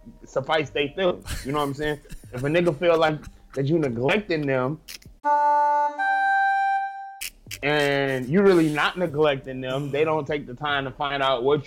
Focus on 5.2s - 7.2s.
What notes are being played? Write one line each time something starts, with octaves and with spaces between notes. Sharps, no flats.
D4
G5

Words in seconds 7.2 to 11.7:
and you really not neglecting them, they don't take the time to find out what